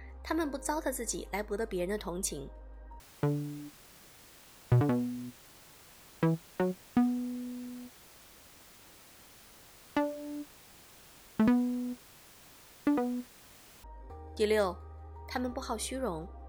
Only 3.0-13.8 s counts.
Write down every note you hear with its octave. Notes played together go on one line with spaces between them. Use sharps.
D3
B2
D3
B2
E3
F#3
B3
D4
A3
B3
D4
B3